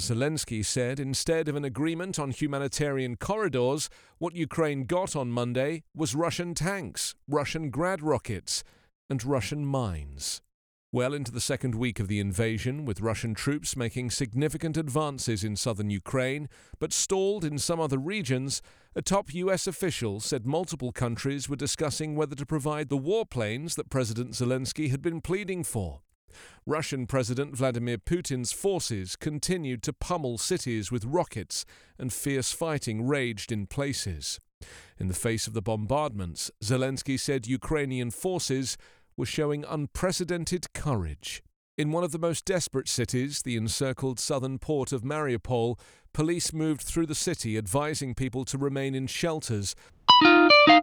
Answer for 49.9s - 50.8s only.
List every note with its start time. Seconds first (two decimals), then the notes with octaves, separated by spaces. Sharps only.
50.10 B5
50.21 D#4 F4
50.50 D5
50.67 D#4 F5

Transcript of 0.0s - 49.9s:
Zelensky said instead of an agreement on humanitarian corridors, what Ukraine got on Monday was Russian tanks, Russian grad rockets, and Russian mines. Well into the second week of the invasion, with Russian troops making significant advances in southern Ukraine, but stalled in some other regions, a top US official said multiple countries were discussing whether to provide the warplanes that President Zelensky had been pleading for. Russian President Vladimir Putin's forces continued to pummel cities with rockets, and fierce fighting raged in places. In the face of the bombardments, Zelensky said Ukrainian forces were showing unprecedented courage. In one of the most desperate cities, the encircled southern port of Mariupol, police moved through the city advising people to remain in shelters